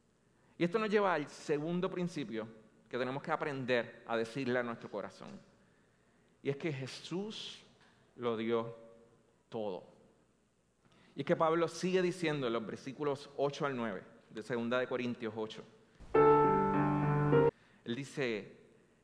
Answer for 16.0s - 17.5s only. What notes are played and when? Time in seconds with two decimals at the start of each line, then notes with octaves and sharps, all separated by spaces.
16.14 D2 A4
16.44 G3
16.73 D2
17.02 D3
17.32 C3 A#4